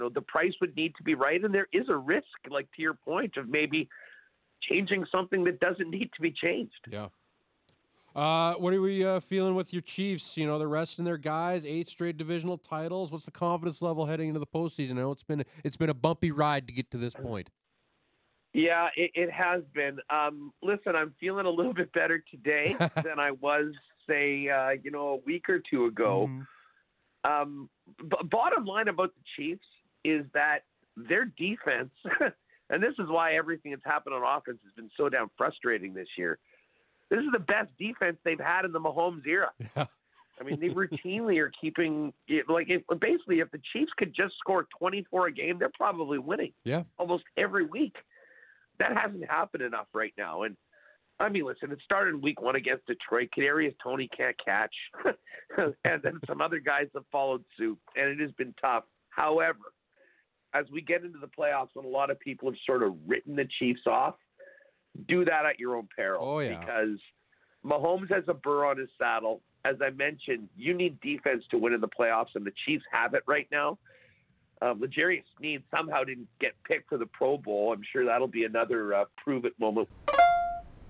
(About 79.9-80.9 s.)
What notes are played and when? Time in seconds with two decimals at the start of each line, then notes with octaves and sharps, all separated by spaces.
80.08 D5
80.13 C#5
80.18 F5